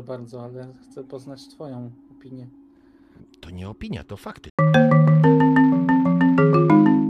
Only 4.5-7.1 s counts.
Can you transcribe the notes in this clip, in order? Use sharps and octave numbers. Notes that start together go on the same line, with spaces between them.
D#3
A#3 C5
D#3
D#3
C4 A#4
C4
C4
F3
C4
F3
C4
D#3 G#4
D#3 F4
G#3 D#4
C4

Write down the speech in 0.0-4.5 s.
bardzo, ale chcę poznać twoją opinię. To nie opinia, to fakty,